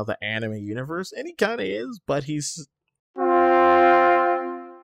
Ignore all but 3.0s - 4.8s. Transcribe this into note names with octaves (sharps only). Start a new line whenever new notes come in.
C4 F4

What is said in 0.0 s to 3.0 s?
of the anime universe, and he kind of is, but he's